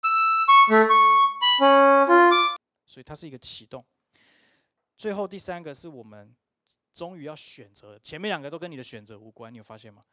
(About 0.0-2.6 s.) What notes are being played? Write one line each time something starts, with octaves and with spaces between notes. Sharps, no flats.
E6
C#6
A3
C#6
B5
C#4
F4
D6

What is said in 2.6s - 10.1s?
所以它是一个启动。最后第三个是我们。终于要选择，前面两个都跟你的选择无关，你有发现吗？